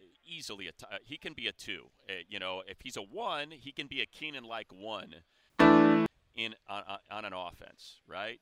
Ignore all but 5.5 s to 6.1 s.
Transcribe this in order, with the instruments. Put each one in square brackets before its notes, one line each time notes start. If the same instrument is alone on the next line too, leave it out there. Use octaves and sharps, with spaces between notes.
[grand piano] E3 A3 E4 [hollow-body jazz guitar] D4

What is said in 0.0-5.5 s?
easily a top, he can be a two. Uh, you know, if he's a one, he can be a Keenan-like one